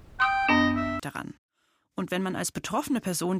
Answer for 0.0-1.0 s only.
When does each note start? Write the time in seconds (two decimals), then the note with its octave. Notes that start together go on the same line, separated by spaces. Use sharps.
0.20 G5 C6 D#6 E6
0.49 F#2 B3 D4 D#5
0.76 E5